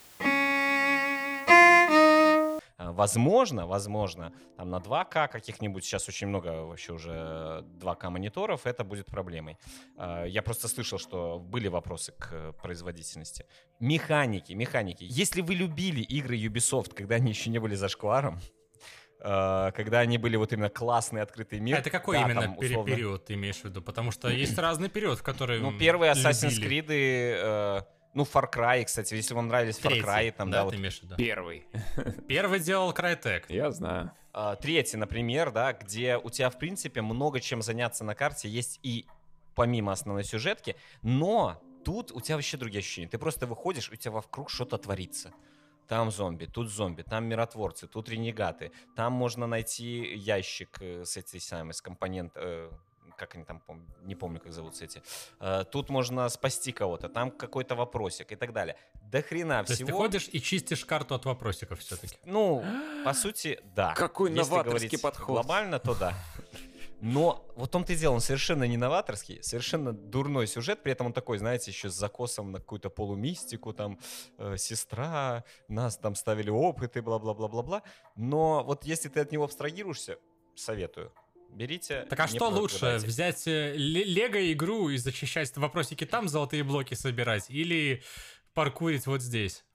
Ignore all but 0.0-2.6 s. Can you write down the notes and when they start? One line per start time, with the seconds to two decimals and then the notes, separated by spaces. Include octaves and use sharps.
0.21 C#4
1.48 F4
1.90 D#4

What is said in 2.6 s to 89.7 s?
Э, Возможно, возможно, там на 2К каких-нибудь, сейчас очень много вообще уже 2К мониторов, это будет проблемой. Э, Я просто слышал, что были вопросы к э, производительности. Механики, механики. Если вы любили игры Ubisoft, когда они еще не были зашкваром, э, когда они были вот именно классный открытый мир. А это какой да, именно там, условно, период ты имеешь в виду? Потому что есть разный период, в который Ну, первые Assassin's. Creed, э, ну, Far Cry, кстати, если вам нравились Far Третий, Cry, там, да, да, вот ты имеешь в виду? первый. Первый делал Crytek. Я знаю. А, Третий, например, да, где у тебя, в принципе, много чем заняться на карте, есть и помимо основной сюжетки, но тут у тебя вообще другие ощущения. Ты просто выходишь, у тебя вокруг что-то творится. Там зомби, тут зомби, там миротворцы, тут ренегаты. Там можно найти ящик э, с этой самой, с компонент... э, как они там, пом- не помню, как зовутся эти. Э, Тут можно спасти кого-то, там какой-то вопросик и так далее. До хрена То есть ты всего. ходишь и чистишь карту от вопросиков все-таки. Ну, по сути, да. Какой Если новаторский подход. Глобально, то да. Но вот в том-то и дело, он совершенно не новаторский, совершенно дурной сюжет, при этом он такой, знаете, еще с закосом на какую-то полумистику, там, э, сестра, нас там ставили опыты, бла-бла-бла-бла-бла. Но вот если ты от него абстрагируешься, советую. Берите. Так а что лучше, взять э, ле- лего-игру и зачищать вопросики там, золотые блоки собирать, или паркурить вот здесь?